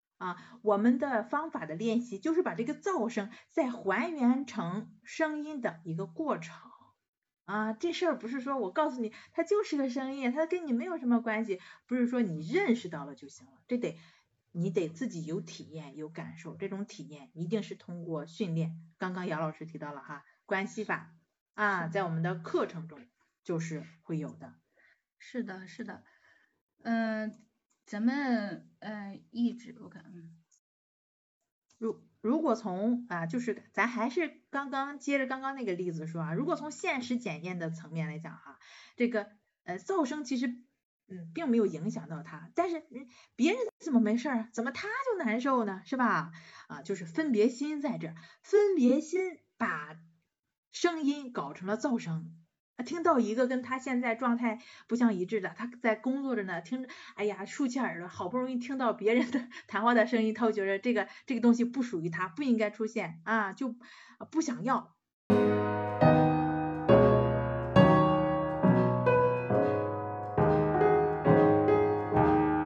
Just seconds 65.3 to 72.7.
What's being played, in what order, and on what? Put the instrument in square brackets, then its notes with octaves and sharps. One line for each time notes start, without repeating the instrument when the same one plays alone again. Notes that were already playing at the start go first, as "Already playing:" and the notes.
Already playing: [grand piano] G#2 G#3 B3 F#5
D#2 D#3 B3 D#5
C#2 B2 G#3 C#5
D#2 D#3 F#3 C#4 C#5
B2 F#3 C#4
B4
G#2 G#3 C#4
D#2 D#3 G#3
F#4
G#4
G#2 D#3 G#3 C#4
G#4
D#2 D#3 G#3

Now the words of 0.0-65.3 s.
啊。我们的方法的练习就是把这个噪声再还原成声音的一个过程啊。这事儿不是说我告诉你它就是个生意，它跟你没有什么关系，不是说你认识到了就行了，这得你得自己有体验有感受，这种体验一定是通过训练。刚刚姚老师提到了哈，关系法啊，在我们的课程中就是会有的。是的，是的，嗯，咱们嗯一直我看，嗯，如如果从啊，就是咱还是刚刚接着刚刚那个例子说啊，如果从现实检验的层面来讲哈，这个呃噪声其实嗯并没有影响到他，但是别人怎么没事儿，怎么他就难受呢？是吧？啊，就是分别心在这，分别心把声音搞成了噪声。听到一个跟他现在状态不相一致的，他在工作着呢，听着，哎呀，竖起耳朵，好不容易听到别人的谈话的声音，他会觉得这个这个东西不属于他，不应该出现啊，就不想要。